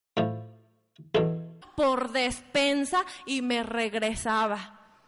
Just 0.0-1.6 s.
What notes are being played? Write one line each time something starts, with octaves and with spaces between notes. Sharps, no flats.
A2 F3
E2 B2 A4